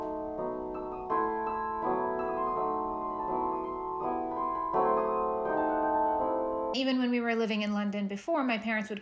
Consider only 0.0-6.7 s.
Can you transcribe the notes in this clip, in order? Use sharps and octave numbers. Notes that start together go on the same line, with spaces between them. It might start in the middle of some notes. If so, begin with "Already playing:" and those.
Already playing: F#3 A3 D#4 C6
F#3 B3 D#4
E6
D#6
A3 E4 C6
E6
F#3 B3 E4
E6
D#6
C6
D#6
F#3 A3 D#4 E6
D#6
C6
B5
A5
F#3 B3 E4 B5
C6
D#6
C6
G3 B3 E4 D#6
B5
C6
B5
F#3 A3 C4 E4 B5
C6
D#6
G3 D#4 G5
A5
F#5
G5
A5
F#5
G3 C4 E4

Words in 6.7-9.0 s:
even when we were living in London before, my parents would